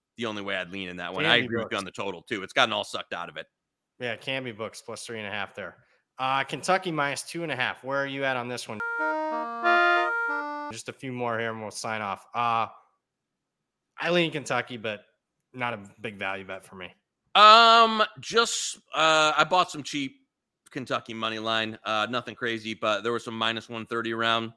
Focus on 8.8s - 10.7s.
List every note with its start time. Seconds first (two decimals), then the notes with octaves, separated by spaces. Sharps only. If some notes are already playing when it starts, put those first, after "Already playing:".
Already playing: A#4
8.99 D#4
9.31 A#3
9.64 F4 D#5
9.96 A#4
10.29 D4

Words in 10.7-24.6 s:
Just a few more here and we'll sign off. Uh, I lean Kentucky, but not a big value bet for me. Um, just uh, I bought some cheap Kentucky money line. Uh, nothing crazy, but there was some minus one thirty around.